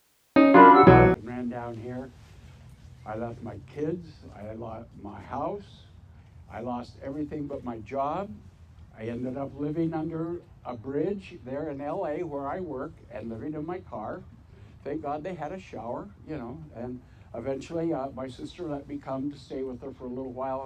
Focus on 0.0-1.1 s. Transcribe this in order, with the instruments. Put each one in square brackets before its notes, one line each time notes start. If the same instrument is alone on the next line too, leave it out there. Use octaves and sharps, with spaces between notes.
[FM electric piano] C#4 [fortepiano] D#4
[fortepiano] F#3 D4 [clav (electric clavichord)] F4 D5 [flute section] A#4 B5
[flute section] G4 F#5 E6
[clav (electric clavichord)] B1 [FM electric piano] E3 [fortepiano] F#3 [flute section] D5 F#5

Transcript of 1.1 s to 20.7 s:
and ran down here. I left my kids, I lost my house, I lost everything but my job. I ended up living under a bridge there in LA where I work and living in my car. Thank God they had a shower, you know, and eventually uh, my sister let me come to stay with her for a little while